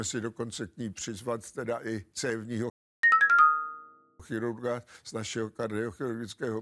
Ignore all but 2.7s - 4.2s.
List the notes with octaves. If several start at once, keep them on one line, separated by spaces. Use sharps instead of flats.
A#6
E6
G#6
F6
D#6